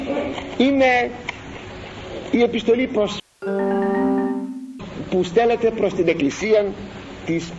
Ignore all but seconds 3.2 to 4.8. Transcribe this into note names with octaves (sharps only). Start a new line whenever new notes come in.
G4
G3 A4
B3
A3
B3
C4
B3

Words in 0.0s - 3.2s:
είναι η επιστολή